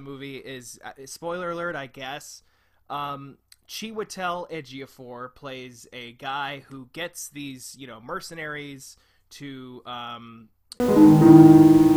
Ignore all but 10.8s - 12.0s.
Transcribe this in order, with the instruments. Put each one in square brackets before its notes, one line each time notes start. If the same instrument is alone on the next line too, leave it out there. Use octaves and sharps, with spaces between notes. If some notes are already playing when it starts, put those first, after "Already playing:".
Already playing: [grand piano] B3
G#3
[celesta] D#4
[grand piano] D#3
[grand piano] D#3 [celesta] E4